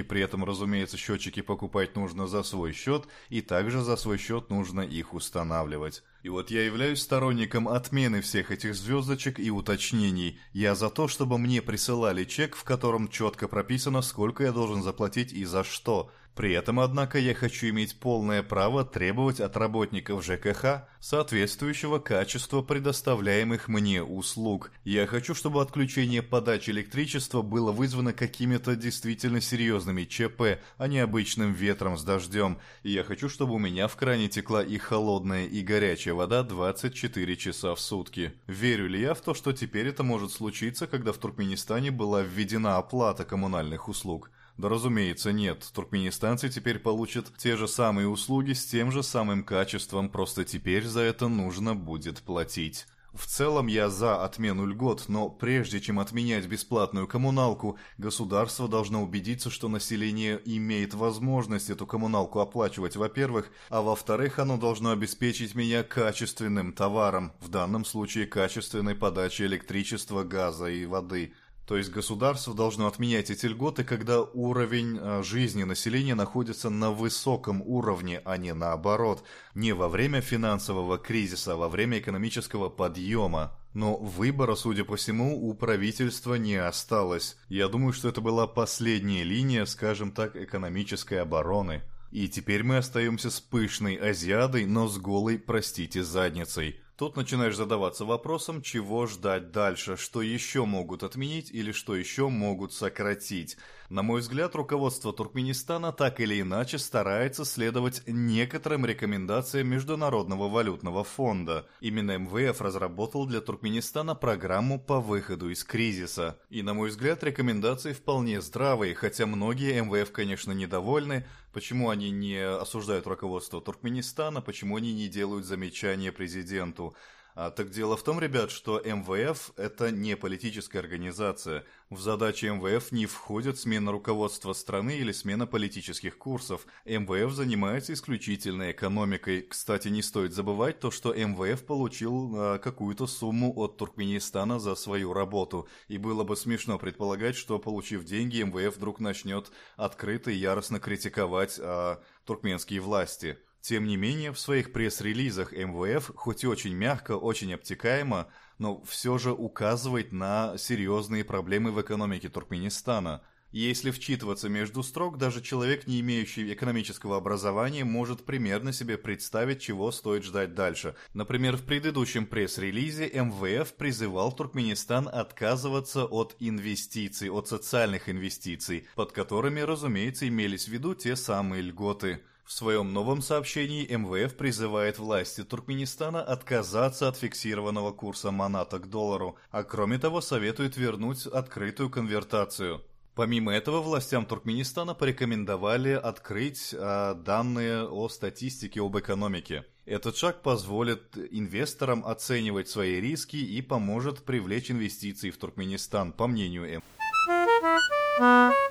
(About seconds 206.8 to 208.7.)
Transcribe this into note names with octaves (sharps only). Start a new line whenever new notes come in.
A5
E6
F4
A#4
E4
F#6
D5
B3
C#5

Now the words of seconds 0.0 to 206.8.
При этом, разумеется, счетчики покупать нужно за свой счет, и также за свой счет нужно их устанавливать. И вот я являюсь сторонником отмены всех этих звездочек и уточнений. Я за то, чтобы мне присылали чек, в котором четко прописано, сколько я должен заплатить и за что. При этом, однако, я хочу иметь полное право требовать от работников ЖКХ соответствующего качества предоставляемых мне услуг. Я хочу, чтобы отключение подачи электричества было вызвано какими-то действительно серьезными ЧП, а не обычным ветром с дождем. И я хочу, чтобы у меня в кране текла и холодная, и горячая вода 24 часа в сутки. Верю ли я в то, что теперь это может случиться, когда в Туркменистане была введена оплата коммунальных услуг? Да разумеется, нет. Туркменистанцы теперь получат те же самые услуги с тем же самым качеством, просто теперь за это нужно будет платить. В целом я за отмену льгот, но прежде чем отменять бесплатную коммуналку, государство должно убедиться, что население имеет возможность эту коммуналку оплачивать, во-первых, а во-вторых, оно должно обеспечить меня качественным товаром, в данном случае качественной подачей электричества, газа и воды– то есть государство должно отменять эти льготы, когда уровень э, жизни населения находится на высоком уровне, а не наоборот. Не во время финансового кризиса, а во время экономического подъема. Но выбора, судя по всему, у правительства не осталось. Я думаю, что это была последняя линия, скажем так, экономической обороны. И теперь мы остаемся с пышной азиадой, но с голой, простите, задницей. Тут начинаешь задаваться вопросом, чего ждать дальше, что еще могут отменить или что еще могут сократить. На мой взгляд, руководство Туркменистана так или иначе старается следовать некоторым рекомендациям Международного валютного фонда. Именно МВФ разработал для Туркменистана программу по выходу из кризиса. И на мой взгляд, рекомендации вполне здравые, хотя многие МВФ, конечно, недовольны, почему они не осуждают руководство Туркменистана, почему они не делают замечания президенту. А, так дело в том, ребят, что МВФ– это не политическая организация. В задачи МВФ не входит смена руководства страны или смена политических курсов. МВФ занимается исключительно экономикой. Кстати, не стоит забывать то, что МВФ получил а, какую-то сумму от Туркменистана за свою работу. И было бы смешно предполагать, что, получив деньги, МВФ вдруг начнет открыто и яростно критиковать а, туркменские власти. Тем не менее, в своих пресс-релизах МВФ, хоть и очень мягко, очень обтекаемо, но все же указывает на серьезные проблемы в экономике Туркменистана. Если вчитываться между строк, даже человек, не имеющий экономического образования, может примерно себе представить, чего стоит ждать дальше. Например, в предыдущем пресс-релизе МВФ призывал Туркменистан отказываться от инвестиций, от социальных инвестиций, под которыми, разумеется, имелись в виду те самые льготы. В своем новом сообщении МВФ призывает власти Туркменистана отказаться от фиксированного курса маната к доллару, а кроме того советует вернуть открытую конвертацию. Помимо этого, властям Туркменистана порекомендовали открыть э, данные о статистике об экономике. Этот шаг позволит инвесторам оценивать свои риски и поможет привлечь инвестиции в Туркменистан, по мнению